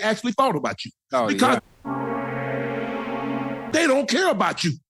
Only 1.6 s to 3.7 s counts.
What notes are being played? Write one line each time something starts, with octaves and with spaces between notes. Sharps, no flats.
C3 A3 A#3 C#4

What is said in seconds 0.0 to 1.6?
actually thought about you. Oh, because yeah.